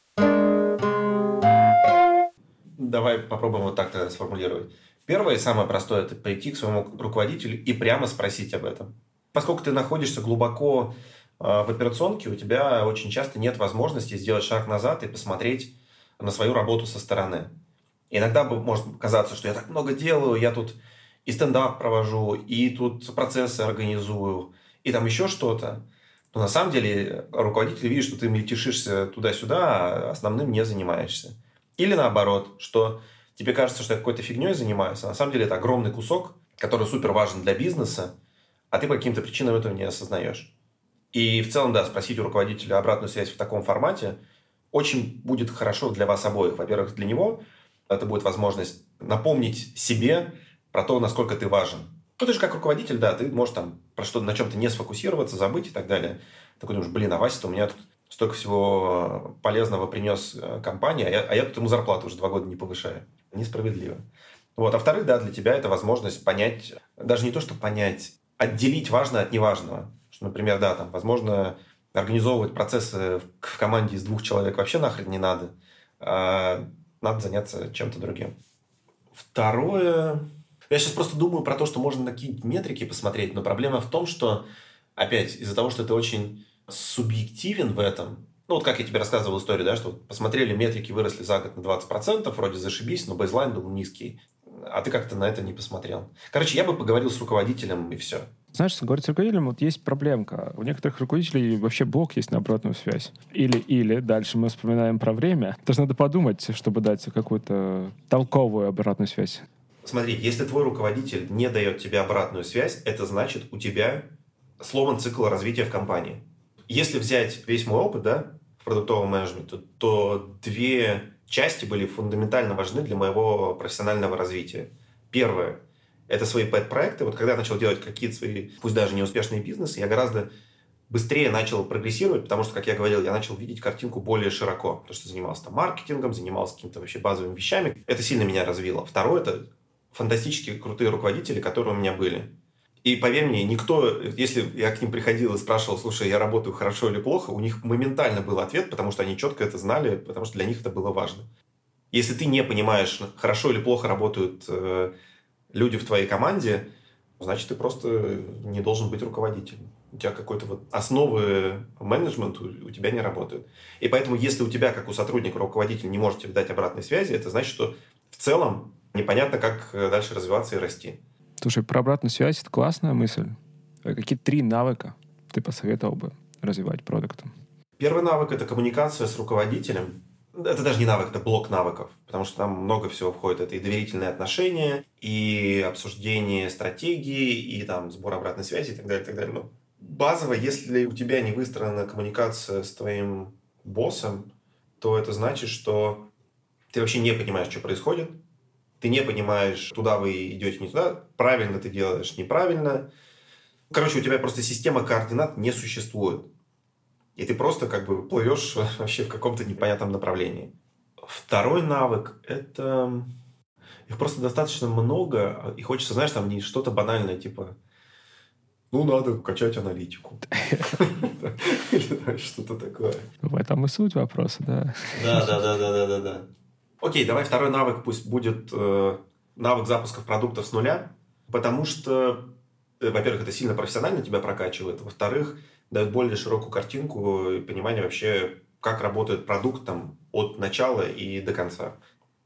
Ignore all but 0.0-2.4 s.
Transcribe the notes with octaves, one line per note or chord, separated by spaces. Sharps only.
G#3 A#3 D4
C3 G#3
A2 F5
F4 C5 C#5